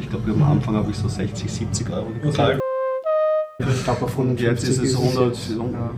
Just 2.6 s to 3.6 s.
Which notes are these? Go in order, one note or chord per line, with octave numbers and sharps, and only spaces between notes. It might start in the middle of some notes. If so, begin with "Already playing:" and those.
Already playing: C5
D#5